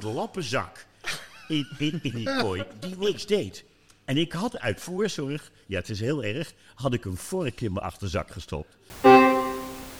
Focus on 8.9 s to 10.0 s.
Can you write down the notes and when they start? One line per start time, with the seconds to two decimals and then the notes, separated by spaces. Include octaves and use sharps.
9.05 C4 G4